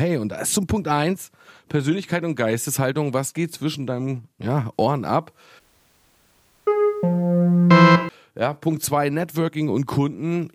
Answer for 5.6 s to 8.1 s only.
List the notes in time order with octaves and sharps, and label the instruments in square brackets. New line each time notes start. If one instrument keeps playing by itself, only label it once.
[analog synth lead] G#4
F3
[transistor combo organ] E3 C5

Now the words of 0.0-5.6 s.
Hey, und da ist zum Punkt eins, Persönlichkeit und Geisteshaltung, was geht zwischen deinen ja, Ohren ab?